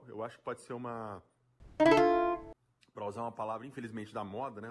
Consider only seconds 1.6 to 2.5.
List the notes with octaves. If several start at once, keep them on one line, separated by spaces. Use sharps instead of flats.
D#4
E4
A4
F4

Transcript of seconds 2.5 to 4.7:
para usar uma palavra, infelizmente, da moda, né?